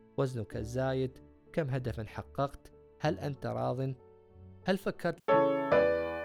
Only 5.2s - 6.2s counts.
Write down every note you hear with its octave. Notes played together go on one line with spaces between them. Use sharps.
C#3 E3 A4 C#5
E2 B4 D5